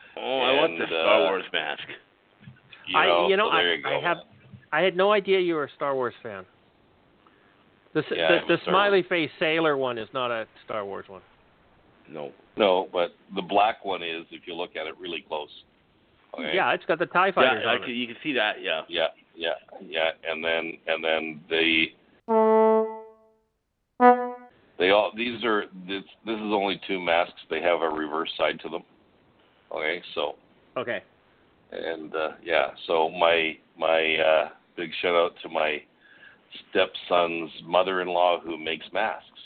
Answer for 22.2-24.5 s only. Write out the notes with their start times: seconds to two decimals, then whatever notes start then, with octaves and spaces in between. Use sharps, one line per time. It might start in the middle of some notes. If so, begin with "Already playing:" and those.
22.30 A3
24.01 B3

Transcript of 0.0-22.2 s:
oh, I want the And, Star uh, Wars mask. You know, I, you know, so I, you. I have, I had no idea you were a Star Wars fan. The Yeah, the, the smiley face sailor one is not a Star Wars one. No. No, but the black one is if you look at it really close. Okay. Yeah, it's got the Tie Yeah, Fighters I can, it. you can see that. Yeah. Yeah, yeah, yeah, and then and then they